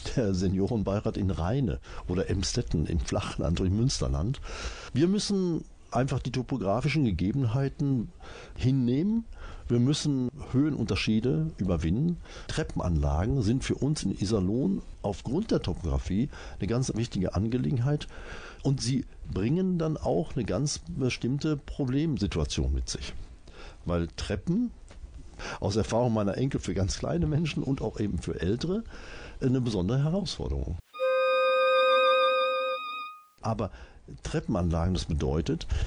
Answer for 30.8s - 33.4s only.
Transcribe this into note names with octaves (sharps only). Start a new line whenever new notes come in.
C5 D#6